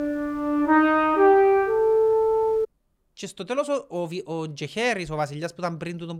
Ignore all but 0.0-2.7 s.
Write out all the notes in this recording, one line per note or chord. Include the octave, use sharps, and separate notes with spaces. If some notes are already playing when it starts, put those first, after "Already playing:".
Already playing: D4
D#4
G4
A4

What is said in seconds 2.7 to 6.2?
και στο τέλος ο, ο, Βι- ο Τζεχέρης, ο βασιλιάς που ήταν πριν του τον